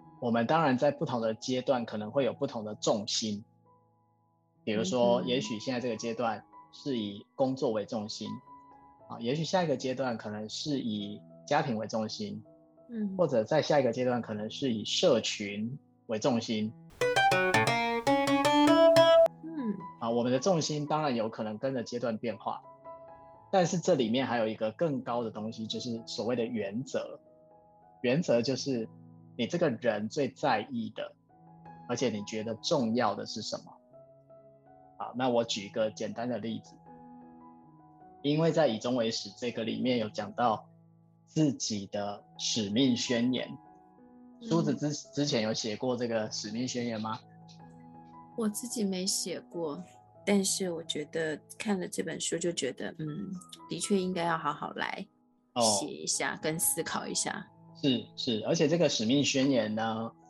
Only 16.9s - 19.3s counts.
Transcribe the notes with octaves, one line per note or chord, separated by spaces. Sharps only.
B4
G5
F#3
A2
A#3
C#4
C#4
D4
E4
E4